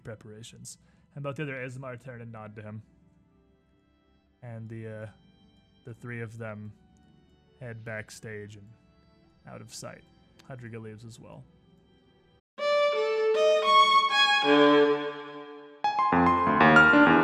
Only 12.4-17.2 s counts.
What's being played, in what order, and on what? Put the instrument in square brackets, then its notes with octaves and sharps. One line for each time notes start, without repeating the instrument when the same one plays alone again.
[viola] D5
A4
D#5
C#6
G#5
D3
[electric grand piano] G#5
C6
F2
C6
D2
D#2
F6
D4
E2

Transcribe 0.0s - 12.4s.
preparations. And both the other Aasimar turn and nod to him. And the, uh, the three of them head backstage and out of sight. Hudriga leaves as well.